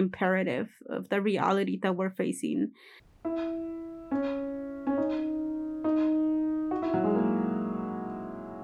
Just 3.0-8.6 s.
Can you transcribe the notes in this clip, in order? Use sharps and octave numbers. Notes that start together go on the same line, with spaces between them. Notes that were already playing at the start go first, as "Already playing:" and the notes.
E4
C#4
C#4
D#4
D#4
F#4
E4
F#3
G#3
A#3